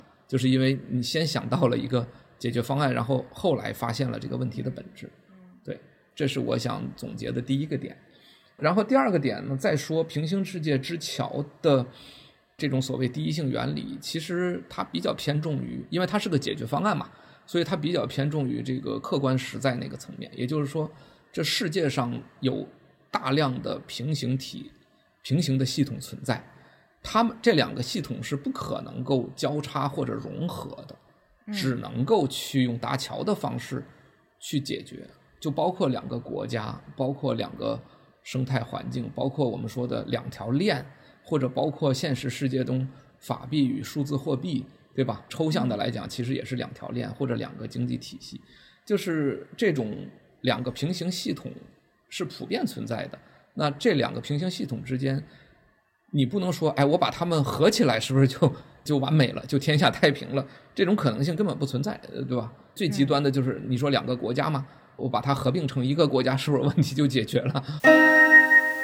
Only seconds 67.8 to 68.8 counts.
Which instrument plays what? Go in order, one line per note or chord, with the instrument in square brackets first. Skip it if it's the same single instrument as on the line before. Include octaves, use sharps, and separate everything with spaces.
[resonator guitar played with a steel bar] C4 D#4 [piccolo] A#6